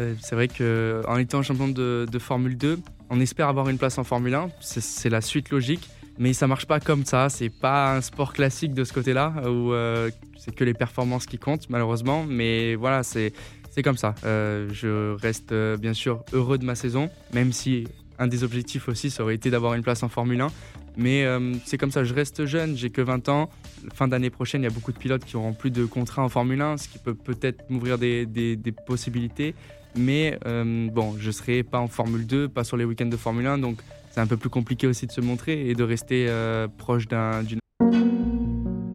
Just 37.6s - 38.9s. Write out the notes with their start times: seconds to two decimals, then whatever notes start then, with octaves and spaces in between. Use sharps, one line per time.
37.80 F#3 A#3
38.02 B3
38.23 A#1
38.45 A#2
38.66 F#3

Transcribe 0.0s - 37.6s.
c'est vrai qu'en étant champion de, de Formule 2, on espère avoir une place en Formule 1. C'est la suite logique. mais ça marche pas comme ça. C'est pas un sport classique de ce côté-là où euh, c'est que les performances qui comptent malheureusement. Mais voilà, c'est c'est comme ça. Euh, je reste euh, bien sûr heureux de ma saison, même si un des objectifs aussi, ça aurait été d'avoir une place en Formule 1. Mais c'est comme ça, je reste jeune, j'ai que 20 ans. Fin d'année prochaine, il y a beaucoup de pilotes qui auront plus de contrats en Formule 1, ce qui peut peut-être m'ouvrir des, des, des, possibilités. Mais bon, je serai pas en Formule 2, pas sur les week-ends de Formule 1, donc c'est un peu plus compliqué aussi de se montrer et de rester euh, proche d'une